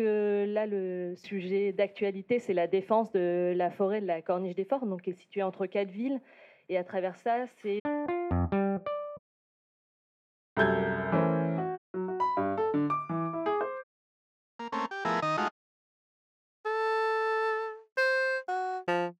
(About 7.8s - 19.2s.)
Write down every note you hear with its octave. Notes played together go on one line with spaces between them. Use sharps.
D4
F4
F2
G3
D5
C2 F#2 A4 G6 G#6
E3 A3 C#4 A#4 C5
F#4
F#3
F#4
B5
G2
A4
D3
D6
E3
E4
G#4
C5
A#3
A3 A#3 C4 C#4
G4
F3 A3 B3 E4 G#4 A#4
D#3 D#4 D#5
G#3 A3 D#4 F4 F#4
A4
C5
F#4
F3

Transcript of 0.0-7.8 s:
là, le sujet d'actualité, c'est la défense de la forêt de la Corniche des Forts, donc qui est située entre quatre villes et à travers ça, c'est